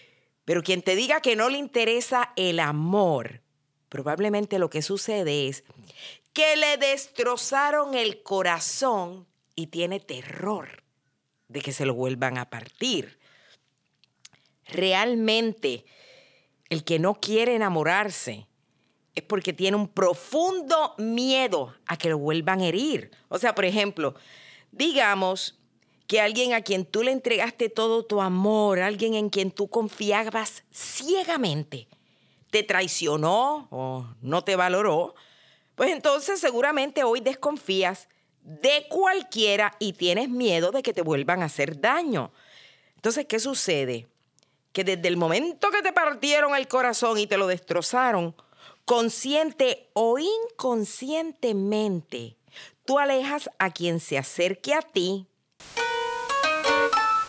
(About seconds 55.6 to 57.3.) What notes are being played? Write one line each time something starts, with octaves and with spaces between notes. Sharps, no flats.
A#4 B4
C#5
D#4
D4 A#4 C#5
A5 E6